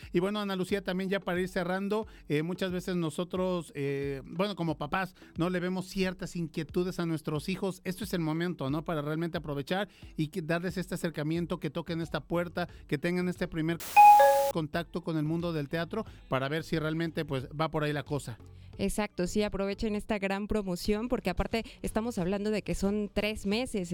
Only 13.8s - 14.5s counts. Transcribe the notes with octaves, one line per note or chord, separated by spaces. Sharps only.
G#5
C#5